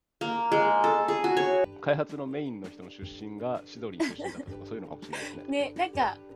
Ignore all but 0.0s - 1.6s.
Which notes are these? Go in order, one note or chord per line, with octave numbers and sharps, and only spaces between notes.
A#3
G#3
A4
G#4
F#4
C#5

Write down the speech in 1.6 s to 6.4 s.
開発のメインの人の出身がシドニー出身だったとか、そういうのかもしれないですね。ね、なんか、